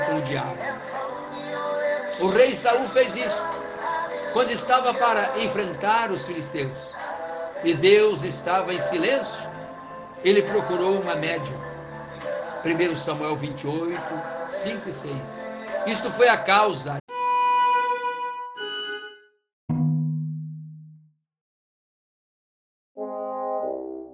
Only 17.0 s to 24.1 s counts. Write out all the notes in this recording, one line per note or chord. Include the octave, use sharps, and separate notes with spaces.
B4
G#4 F#6
D#3 A#3 B3
G#3 C4
C2